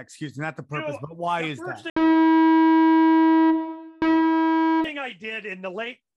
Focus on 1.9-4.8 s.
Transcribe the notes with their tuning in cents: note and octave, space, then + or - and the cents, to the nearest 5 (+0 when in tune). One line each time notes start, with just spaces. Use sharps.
E4 -40
E4 -35